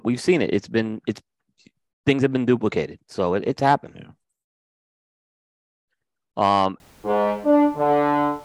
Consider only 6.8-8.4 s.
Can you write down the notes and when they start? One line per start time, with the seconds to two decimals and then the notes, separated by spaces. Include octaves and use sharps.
7.05 G#2
7.44 D4
7.76 D3